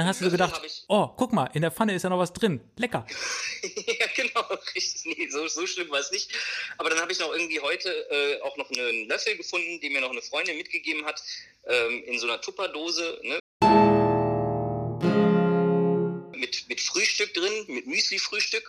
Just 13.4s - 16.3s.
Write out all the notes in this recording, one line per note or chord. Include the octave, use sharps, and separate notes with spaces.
D#2 A#2 G#3 E4 A5
C#3 F3 G#3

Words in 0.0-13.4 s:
hast du so gedacht, oh, guck mal, in der Pfanne ist ja noch was drin, lecker. ja, genau, richtig. Nee, so, so schlimm war es nicht. Aber dann habe ich noch irgendwie heute äh, auch noch einen Löffel gefunden, den mir noch eine Freundin mitgegeben hat, ähm, in so einer Tupperdose ne,